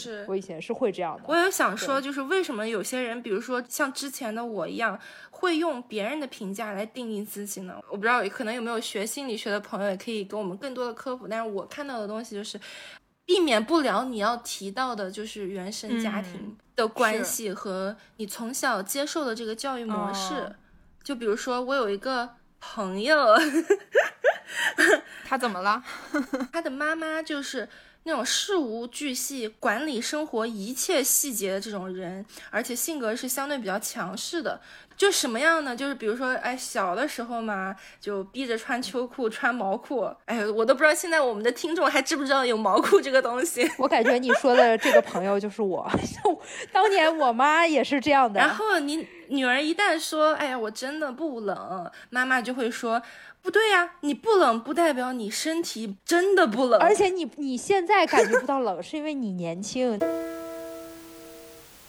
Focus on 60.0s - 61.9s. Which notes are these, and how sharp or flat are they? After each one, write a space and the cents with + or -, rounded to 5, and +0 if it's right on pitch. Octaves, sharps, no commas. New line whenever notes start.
E4 +0 A#4 +0